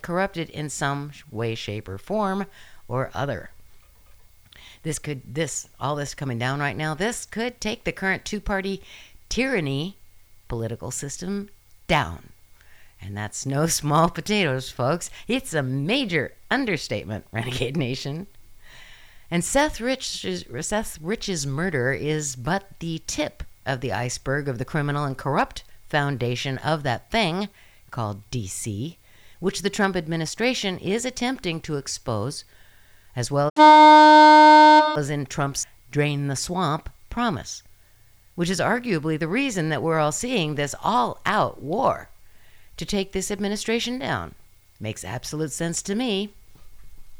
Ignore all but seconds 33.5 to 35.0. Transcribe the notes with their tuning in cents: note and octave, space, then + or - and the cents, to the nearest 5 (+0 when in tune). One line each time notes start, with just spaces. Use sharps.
D#4 -35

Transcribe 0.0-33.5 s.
corrupted in some way, shape, or form or other. This could, this, all this coming down right now, this could take the current two party tyranny political system down. And that's no small potatoes, folks. It's a major understatement, Renegade Nation. And Seth Rich's, Seth Rich's murder is but the tip of the iceberg of the criminal and corrupt foundation of that thing called DC, which the Trump administration is attempting to expose, as well